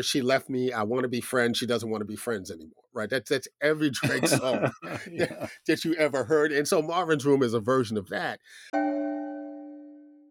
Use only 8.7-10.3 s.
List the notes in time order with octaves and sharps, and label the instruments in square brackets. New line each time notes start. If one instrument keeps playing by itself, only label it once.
[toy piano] D4 C#5 E5 G5 G#5